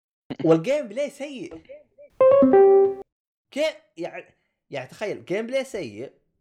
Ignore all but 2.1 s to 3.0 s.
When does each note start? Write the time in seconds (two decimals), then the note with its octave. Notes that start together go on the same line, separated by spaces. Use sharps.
2.21 C5
2.32 C#5
2.42 C4
2.53 G4